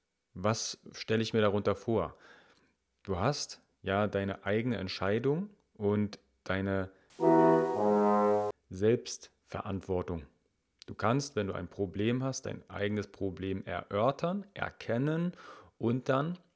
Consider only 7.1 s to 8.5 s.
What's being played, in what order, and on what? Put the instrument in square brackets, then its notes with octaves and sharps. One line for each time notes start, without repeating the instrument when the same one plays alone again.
[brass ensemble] E3 B3 E4 F#4 G4 A#5
G#2